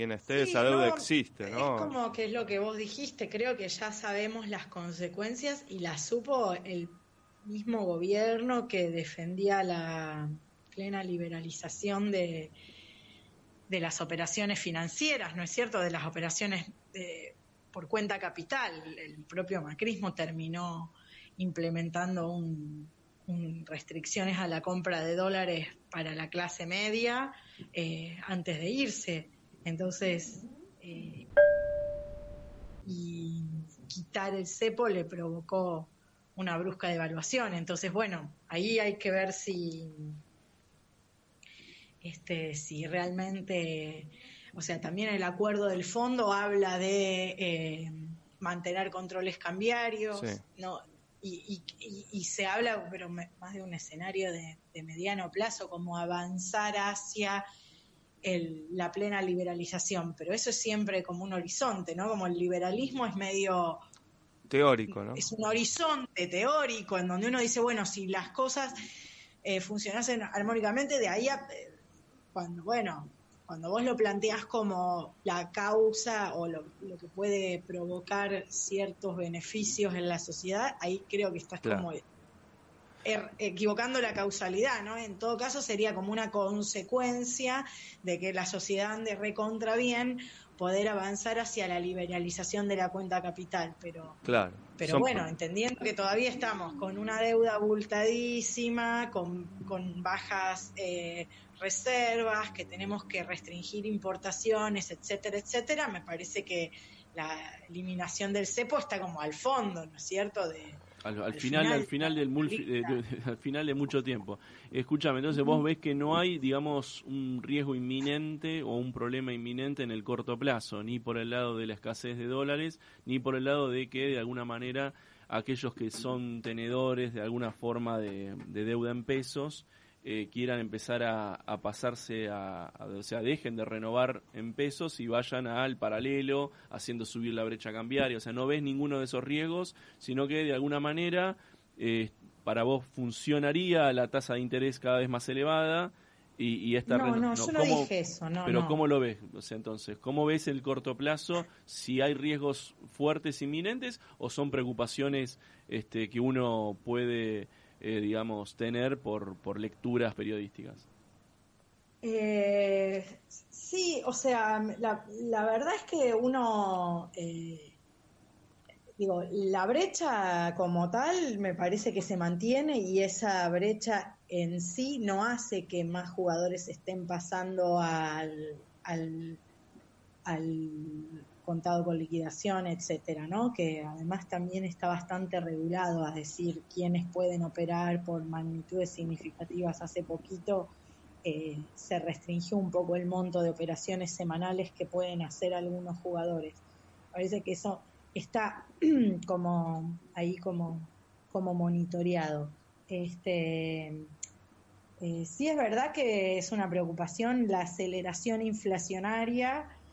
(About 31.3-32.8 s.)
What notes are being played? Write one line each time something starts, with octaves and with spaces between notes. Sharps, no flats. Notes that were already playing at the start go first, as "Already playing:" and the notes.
D5